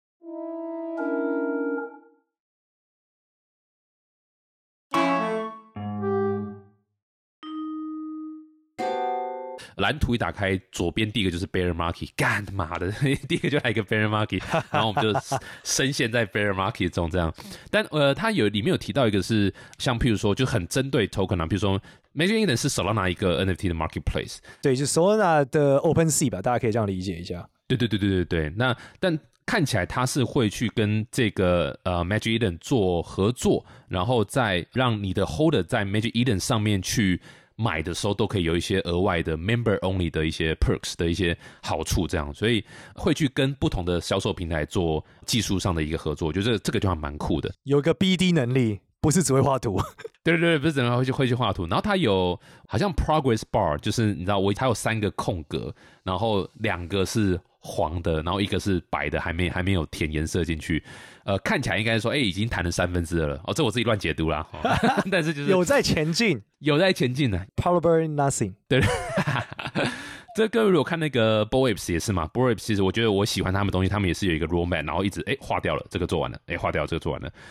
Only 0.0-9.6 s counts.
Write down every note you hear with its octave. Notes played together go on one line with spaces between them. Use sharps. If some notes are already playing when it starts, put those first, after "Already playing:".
D#4 E4
C#4 D4 A#4
F2 C#4 E4 C#6
A3
G#2
G4
D#4
B3 F#4 G4 C5 A5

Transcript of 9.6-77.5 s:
蓝图一打开，左边第一个就是 bear market，干他妈的，第一个就来一个 bear market，然后我们就 深陷在 bear market 中这样。但呃，它有里面有提到一个是像譬如说就很针对 token 啊，譬如说 Magic Eden 是 Solana 一个 NFT 的 marketplace，对，就 Solana 的 Open Sea 吧，大家可以这样理解一下。对对对对对对。那但看起来他是会去跟这个呃 Magic Eden 做合作，然后再让你的 holder 在 Magic Eden 上面去。买的时候都可以有一些额外的 member only 的一些 perks 的一些好处，这样，所以 会去跟不同的销售平台做技术上的一个合作，我觉得这个就还蛮酷的。有一个 BD 能力，不是只会画图，对对对，不是只能会去会去画图，然后它有好像 progress bar，就是你知道我它有三个空格，然后两个是。黄的，然后一个是白的，还没还没有填颜色进去，呃，看起来应该说，哎，已经弹了三分之二了。哦，这我自己乱解读啦，但是就是有在前进，有在前进的，probably nothing。对，这各位如果看那个 Boys 也是嘛，Boys 其实我觉得我喜欢他们东西，他们也是有一个 roadmap，然后一直哎划掉了，这个做完了，哎划掉这个做完了。